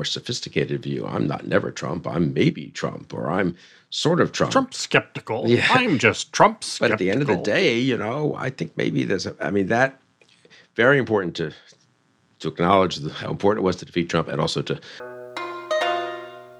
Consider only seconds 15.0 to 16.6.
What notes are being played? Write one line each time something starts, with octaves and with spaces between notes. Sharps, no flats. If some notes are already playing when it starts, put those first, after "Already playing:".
Already playing: B2
F4
D#5
B2 F4 F5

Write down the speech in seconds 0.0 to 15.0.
sophisticated view. I'm not never Trump. I'm maybe Trump, or I'm sort of Trump. Trump skeptical. Yeah. I'm just Trump skeptical. But at the end of the day, you know, I think maybe there's, a, I mean, that very important to to acknowledge the, how important it was to defeat Trump, and also to,